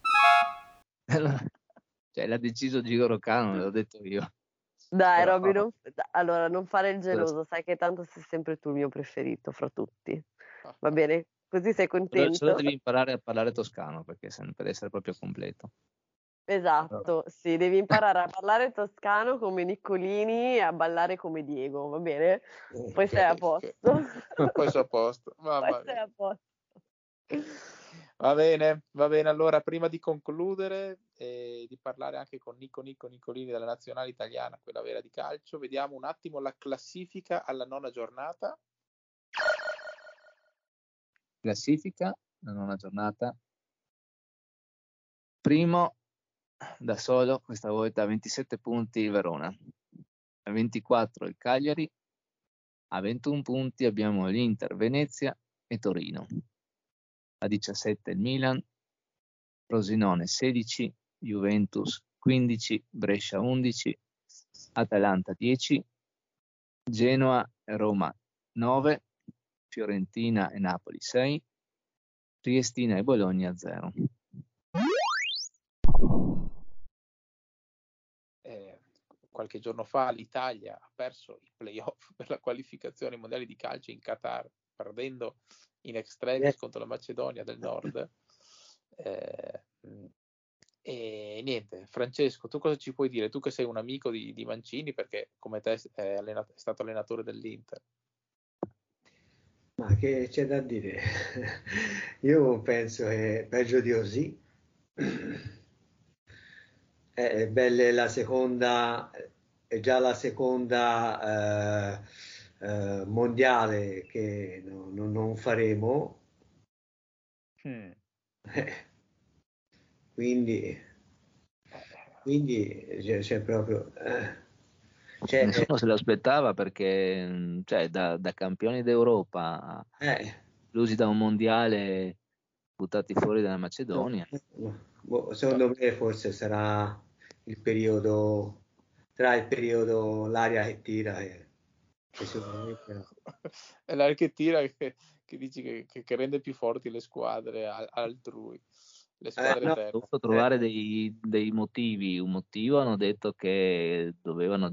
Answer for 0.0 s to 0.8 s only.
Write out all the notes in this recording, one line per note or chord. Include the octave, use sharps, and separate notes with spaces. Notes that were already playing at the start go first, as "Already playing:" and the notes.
F5 G#5 C#6 D#6 E6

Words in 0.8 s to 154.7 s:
cioè, l'ha deciso Gigo Roccano, l'ho detto io. Dai, Però- Robby, non, allora non fare il geloso, sai che tanto sei sempre tu il mio preferito fra tutti. Ah, Va bene? Così sei contento? solo devi imparare a parlare toscano perché se- per essere proprio completo. Esatto, sì, devi imparare a parlare toscano come Niccolini e a ballare come Diego, va bene? Poi sei a posto. Poi sono a posto. Mamma Poi sei a posto. Va bene, va bene. Allora, prima di concludere e di parlare anche con Nico Nico Nicolini della nazionale italiana, quella vera di calcio, vediamo un attimo la classifica alla nona giornata. Classifica, la nona giornata. Primo da solo, questa volta a 27 punti il Verona, a 24 il Cagliari, a 21 punti abbiamo l'Inter, Venezia e Torino, a 17 il Milan, Rosinone 16, Juventus 15, Brescia 11, Atalanta 10, Genoa e Roma 9, Fiorentina e Napoli 6, Triestina e Bologna 0. Eh, qualche giorno fa l'Italia ha perso i playoff per la qualificazione ai mondiali di calcio in Qatar perdendo in extremis contro la Macedonia del Nord. Eh, e niente, Francesco, tu cosa ci puoi dire? Tu che sei un amico di, di Mancini, perché come te è, allenato, è stato allenatore dell'Inter. Ma che c'è da dire? Io penso che peggio di così. È bella la seconda, è già la seconda eh, eh, mondiale che no, no, non faremo. Hmm. quindi, quindi c'è, c'è proprio... Eh, cioè, Nessuno se lo aspettava perché cioè, da, da, campioni d'Europa, eh. illusi da un mondiale buttati fuori dalla Macedonia. Boh, secondo me forse sarà il periodo tra il periodo l'aria che tira e, e sicuramente è l'aria che tira che, che dici che, che, rende più forti le squadre altrui le squadre eh, no, dovuto trovare dei, dei, motivi un motivo hanno detto che dovevano